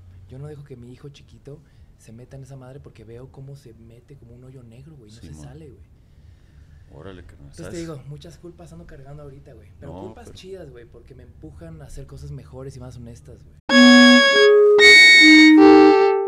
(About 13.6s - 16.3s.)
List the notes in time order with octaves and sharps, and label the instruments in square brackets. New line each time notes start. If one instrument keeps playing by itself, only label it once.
[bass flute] B3 [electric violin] C#5 G#6
[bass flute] G#4
[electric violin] A#6 C#7
[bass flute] D#4
[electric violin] G4 A4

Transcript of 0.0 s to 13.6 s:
yo no dejo que mi hijo chiquito se meta en esa madre porque veo cómo se mete como un hoyo negro, güey, no se sale, güey. Órale, carnal. Entonces te digo, muchas culpas ando cargando ahorita, güey. Pero No, culpas pero- chidas, güey, porque me empujan a hacer cosas mejores y más honestas, güey.